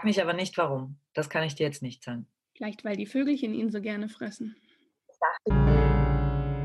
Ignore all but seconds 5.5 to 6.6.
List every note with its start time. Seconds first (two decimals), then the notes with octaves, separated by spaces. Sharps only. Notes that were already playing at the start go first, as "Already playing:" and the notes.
Already playing: A#1 A#2 C#3 G3
5.67 D3
5.75 C#3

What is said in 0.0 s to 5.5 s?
mich aber nicht warum. Das kann ich dir jetzt nicht sagen. Vielleicht, weil die Vögelchen ihn so gerne fressen. Das dachte